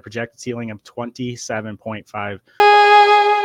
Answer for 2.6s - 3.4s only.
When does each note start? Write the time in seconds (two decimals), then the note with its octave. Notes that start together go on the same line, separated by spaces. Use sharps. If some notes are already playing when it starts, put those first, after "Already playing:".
Already playing: G#4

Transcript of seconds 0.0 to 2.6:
a projected ceiling of 27.5.